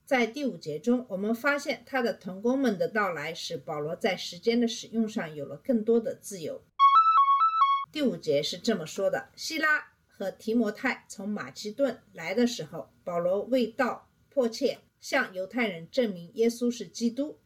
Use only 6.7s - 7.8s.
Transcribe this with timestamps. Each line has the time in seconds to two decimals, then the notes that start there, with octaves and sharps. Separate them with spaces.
6.79 C#6
6.95 E6
7.17 C#6
7.40 E6
7.61 C#6